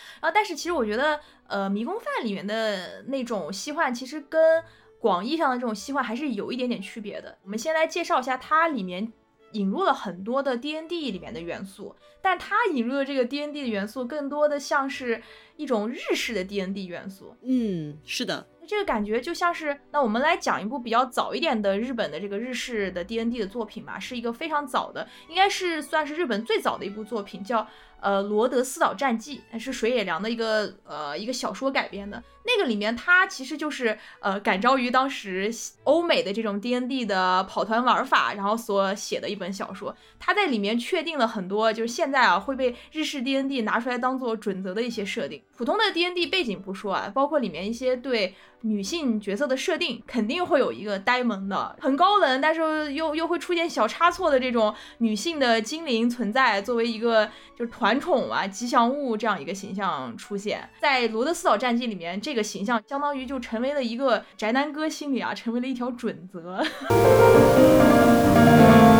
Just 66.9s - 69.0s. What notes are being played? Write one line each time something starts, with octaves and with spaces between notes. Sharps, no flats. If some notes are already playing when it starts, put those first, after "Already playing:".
Already playing: A2 G3 F4 G4 A4 A#4
A4 C5
G4 A#4
F2 C3 G3 A#3 D4
C4 D#4
A#3 D4
A#3
A#3
G2 D#3 G3
A#3
A#3
A3 C4
A#3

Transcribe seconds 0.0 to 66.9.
然后但是其实我觉得，呃，迷宫饭里面的那种西幻，其实跟广义上的这种西幻还是有一点点区别的。我们先来介绍一下它里面 引入了很多的 D N D 里面的元素，但它引入的这个 D N D 的元素，更多的像是 一种日式的 D N D 元素。嗯，是的。这个感觉就像是，那我们来讲一部比较早一点的日本的这个日式的 D N D 的作品吧，是一个非常早的，应该是算是日本最早的一部作品，叫。呃，罗德斯岛战记是水野良的一个呃一个小说改编的，那个里面它其实就是呃感召于当时欧美的这种 D N D 的跑团玩法，然后所写的一本小说。它在里面确定了很多就是现在啊会被日式 D N D 拿出来当做准则的一些设定。普通的 D N D 背景不说啊，包括里面一些对女性角色的设定，肯定会有一个呆萌的、很高冷，但是又又会出现小差错的这种女性的精灵存在，作为一个就是团。团宠啊，吉祥物这样一个形象出现在罗德斯岛战记里面，这个形象相当于就成为了一个宅男哥心里啊，成为了一条准则，